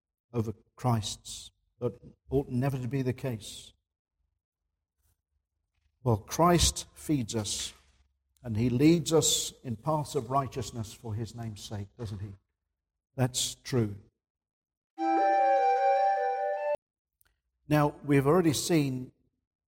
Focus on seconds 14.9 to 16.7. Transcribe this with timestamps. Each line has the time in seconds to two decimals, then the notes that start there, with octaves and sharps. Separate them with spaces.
14.98 E4 G5
15.18 D5
15.38 C#5
15.58 B4
15.77 C#5
15.97 D5
16.17 B4
16.37 D5
16.52 G5
16.57 D5 A5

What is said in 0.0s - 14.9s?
over Christ's. But ought never to be the case. Well, Christ feeds us and he leads us in paths of righteousness for his name's sake, doesn't he? That's true.